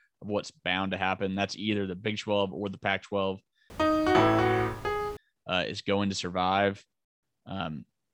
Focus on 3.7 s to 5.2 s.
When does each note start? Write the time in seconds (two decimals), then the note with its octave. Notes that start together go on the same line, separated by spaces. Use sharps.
3.80 D#4
4.07 F#4
4.15 A1 A2 E3 E4
4.39 F#4
4.85 G#4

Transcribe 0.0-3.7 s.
of what's bound to happen. That's either the Big 12 or the Pac 12